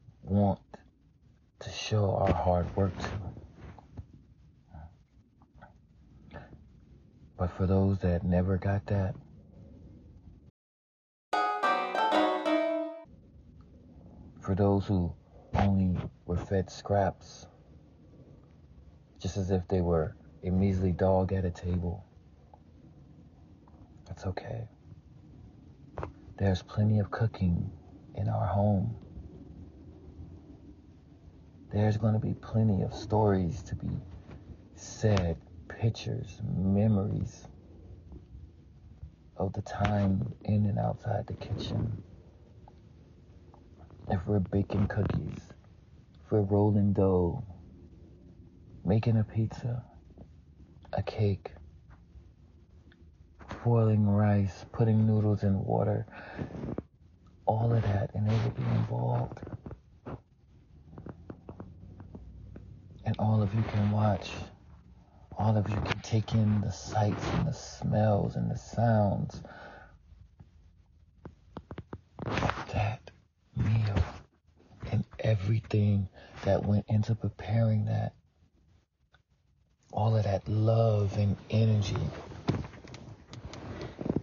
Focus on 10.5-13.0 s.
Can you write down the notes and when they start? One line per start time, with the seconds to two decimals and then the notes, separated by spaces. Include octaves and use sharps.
11.33 G#4 F#5
11.63 F#3 B3 C4 G4
11.95 A4 G5
12.12 D#4 F#4 C#5 F5 B5
12.46 D#4 E4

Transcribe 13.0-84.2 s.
for those who only were fed scraps, just as if they were a measly dog at a table, that's okay. There's plenty of cooking in our home. There's going to be plenty of stories to be said, pictures, memories of the time in and outside the kitchen. If we're baking cookies, if we're rolling dough, making a pizza, a cake, boiling rice, putting noodles in water, all of that, and they will be involved. And all of you can watch all of you can take in the sights and the smells and the sounds of that meal and everything that went into preparing that. All of that love and energy.